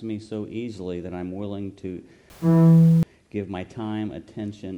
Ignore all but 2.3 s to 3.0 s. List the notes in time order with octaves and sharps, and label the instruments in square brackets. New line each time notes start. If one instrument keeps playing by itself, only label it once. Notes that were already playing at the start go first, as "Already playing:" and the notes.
[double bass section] E3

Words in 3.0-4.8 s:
give my time, attention,